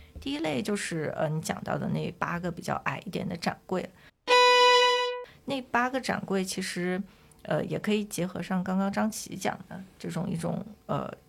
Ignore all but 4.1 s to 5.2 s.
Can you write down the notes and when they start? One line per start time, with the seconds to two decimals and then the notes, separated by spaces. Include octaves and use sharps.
4.28 B4 B5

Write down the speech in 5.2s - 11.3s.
那八个展柜其实呃也可以结合上刚刚张琪讲的这种一种呃。